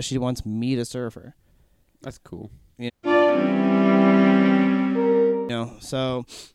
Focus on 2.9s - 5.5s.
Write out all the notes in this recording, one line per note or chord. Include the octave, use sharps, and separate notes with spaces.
D4 F4 D5
E3 G3 C4 C#4
A#4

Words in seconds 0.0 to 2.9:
she wants me to serve her. That's cool. You